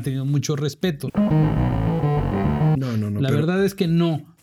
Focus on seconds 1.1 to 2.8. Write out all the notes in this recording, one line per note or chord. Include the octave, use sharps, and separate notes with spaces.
G#3
D#3
A1
B1
A1
E3
D3
F#1
G2
D2
D#3